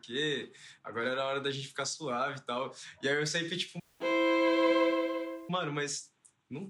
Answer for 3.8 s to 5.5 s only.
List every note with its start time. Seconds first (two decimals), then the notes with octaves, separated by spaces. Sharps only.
4.02 E4 C5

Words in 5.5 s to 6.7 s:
mano, mas não